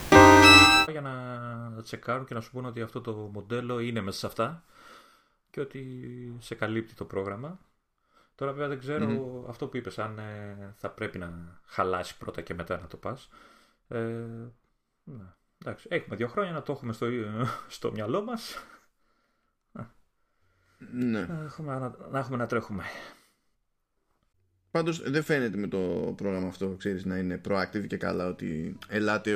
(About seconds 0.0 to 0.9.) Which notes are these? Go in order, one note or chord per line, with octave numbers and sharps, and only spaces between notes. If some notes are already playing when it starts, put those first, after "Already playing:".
F#2 D4 D#4 G4 C5 B6
E6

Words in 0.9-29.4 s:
για να τσεκάρουν και να σου πούνε ότι αυτό το μοντέλο είναι μέσα σε αυτά και ότι σε καλύπτει το πρόγραμμα. Τώρα βέβαια δεν ξερω αυτό που είπες, αν ε, θα πρέπει να χαλάσει πρώτα και μετά να το πας. Ε, ναι, εντάξει, έχουμε δύο χρόνια να το έχουμε στο, στο μυαλό μας. Ναι. Να έχουμε, να, να έχουμε να τρέχουμε. Πάντως δεν φαίνεται με το πρόγραμμα αυτό ξέρεις, να είναι proactive και καλά ότι ελάτε